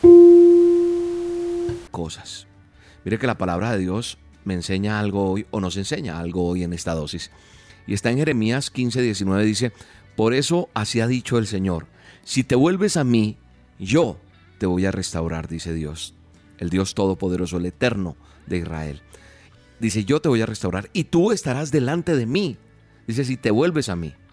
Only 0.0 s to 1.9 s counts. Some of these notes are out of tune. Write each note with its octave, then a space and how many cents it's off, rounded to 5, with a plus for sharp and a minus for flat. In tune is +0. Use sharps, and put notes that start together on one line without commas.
F4 -15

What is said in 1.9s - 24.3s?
cosas. Mire que la palabra de Dios me enseña algo hoy o nos enseña algo hoy en esta dosis. Y está en Jeremías 15, 19, dice, por eso así ha dicho el Señor, si te vuelves a mí, yo te voy a restaurar, dice Dios, el Dios Todopoderoso, el Eterno de Israel. Dice, yo te voy a restaurar y tú estarás delante de mí. Dice, si te vuelves a mí,